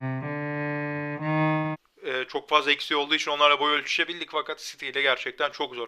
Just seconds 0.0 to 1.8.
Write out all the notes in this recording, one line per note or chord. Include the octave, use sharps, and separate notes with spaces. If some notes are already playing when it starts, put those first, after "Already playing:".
Already playing: C3
D3
D#3